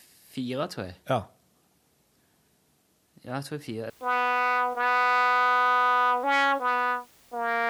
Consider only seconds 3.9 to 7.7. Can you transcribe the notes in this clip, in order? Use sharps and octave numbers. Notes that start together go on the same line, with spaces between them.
B3
B3
C#4
B3
A#3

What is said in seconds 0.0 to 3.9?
fire, tror jeg. Ja. Ja, jeg tror fire.